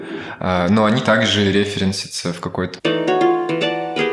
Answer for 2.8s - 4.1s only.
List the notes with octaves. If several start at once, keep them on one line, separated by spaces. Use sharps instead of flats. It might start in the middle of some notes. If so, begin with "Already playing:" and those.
E3 A3 D#4 D5
F#4 C#5
F4
E3
D5 F#5 A5 A#5
G4 G#4 A#4 B4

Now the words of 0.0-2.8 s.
А, но они также референсятся в какой-то